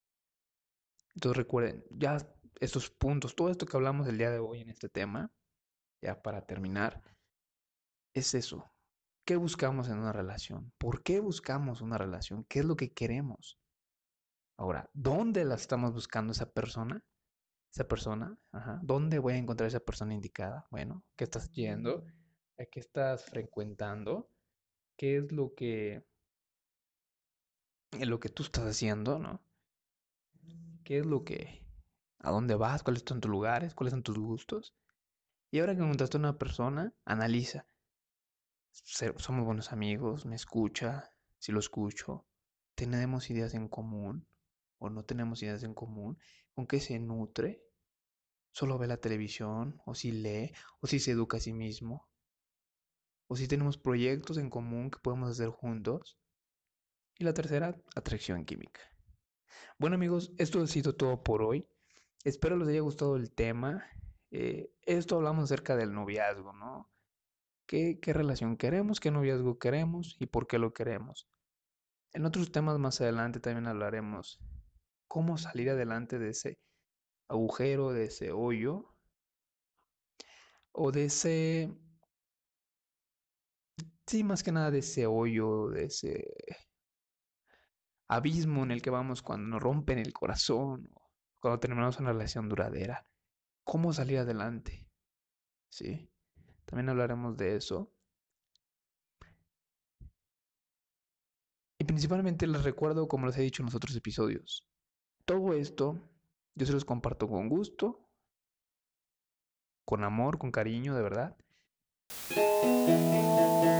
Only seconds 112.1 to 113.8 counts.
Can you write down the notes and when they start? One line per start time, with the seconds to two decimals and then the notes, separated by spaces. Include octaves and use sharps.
112.30 G#5
112.36 G#3 A5
112.63 B3
112.87 E3
113.12 A3
113.37 E3
113.62 E3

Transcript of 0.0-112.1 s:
Entonces recuerden, ya estos puntos, todo esto que hablamos el día de hoy en este tema, ya para terminar, es eso. ¿Qué buscamos en una relación? ¿Por qué buscamos una relación? ¿Qué es lo que queremos? Ahora, ¿dónde la estamos buscando esa persona? Esa persona, ajá. ¿Dónde voy a encontrar esa persona indicada? Bueno, ¿qué estás yendo? ¿A qué estás frecuentando? ¿Qué es lo que lo que tú estás haciendo, ¿no? ¿Qué es lo que a dónde vas, cuáles son tus lugares, cuáles son tus gustos. Y ahora que encontraste a una persona, analiza. Somos buenos amigos, me escucha, si lo escucho, tenemos ideas en común o no tenemos ideas en común, con qué se nutre, solo ve la televisión, o si lee, o si se educa a sí mismo, o si tenemos proyectos en común que podemos hacer juntos. Y la tercera, atracción química. Bueno amigos, esto ha sido todo por hoy. Espero les haya gustado el tema. Eh, esto hablamos acerca del noviazgo, ¿no? ¿Qué, ¿Qué relación queremos? ¿Qué noviazgo queremos? ¿Y por qué lo queremos? En otros temas más adelante también hablaremos cómo salir adelante de ese agujero, de ese hoyo, o de ese... Sí, más que nada de ese hoyo, de ese abismo en el que vamos cuando nos rompen el corazón cuando terminamos una relación duradera. ¿Cómo salir adelante? ¿Sí? También hablaremos de eso. Y principalmente les recuerdo, como les he dicho en los otros episodios, todo esto yo se los comparto con gusto, con amor, con cariño, de verdad.